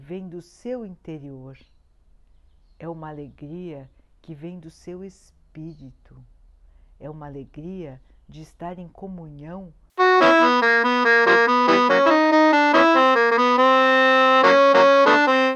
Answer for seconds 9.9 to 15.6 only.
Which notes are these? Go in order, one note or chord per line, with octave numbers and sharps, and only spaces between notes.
F#4
B3 C#4 E4
B3
A#3
B3
A#3
F3 G3 A#3
B3
E3 G3 B3
F#3 A#3 C#4
E4
D#4
D#4
D4
B3 C#4 E4
C4
A#3
A#3
B3
C4
F#3 A#3 C#4
F#3 A#3 C#4
A3 B3 D4
C4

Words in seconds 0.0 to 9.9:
vem do seu interior. É uma alegria que vem do seu espírito. É uma alegria de estar em comunhão